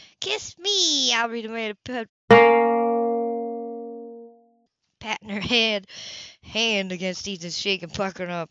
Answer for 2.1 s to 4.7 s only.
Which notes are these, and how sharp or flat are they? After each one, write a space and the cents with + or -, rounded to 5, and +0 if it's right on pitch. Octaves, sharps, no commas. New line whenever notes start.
A#3 +0 C#4 +0 F5 +0